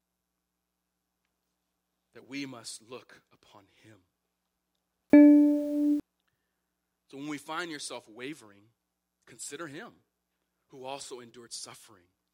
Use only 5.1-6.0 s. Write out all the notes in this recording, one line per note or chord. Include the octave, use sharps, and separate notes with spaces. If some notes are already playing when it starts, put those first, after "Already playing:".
D4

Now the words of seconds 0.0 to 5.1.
That we must look upon him.